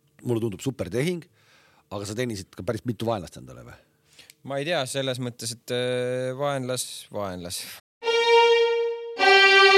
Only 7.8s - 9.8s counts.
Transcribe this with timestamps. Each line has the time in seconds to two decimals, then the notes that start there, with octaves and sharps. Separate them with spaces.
8.04 A#4
9.20 G4